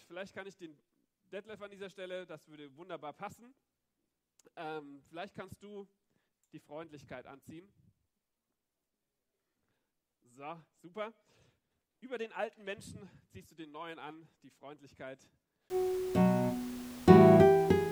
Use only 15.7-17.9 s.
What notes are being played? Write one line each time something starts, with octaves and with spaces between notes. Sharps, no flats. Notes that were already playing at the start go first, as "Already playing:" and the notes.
Already playing: F#4
B2 F#3
A2 E3 G3 F#4
G4
G#4